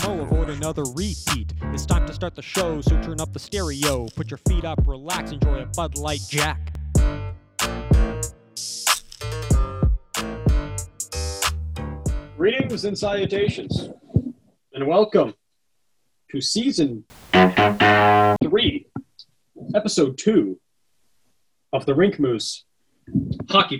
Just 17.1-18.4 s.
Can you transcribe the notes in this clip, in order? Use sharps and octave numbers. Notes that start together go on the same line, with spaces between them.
F#2
G#2
G#2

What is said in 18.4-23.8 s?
three, episode two of the Rink Moose Hockey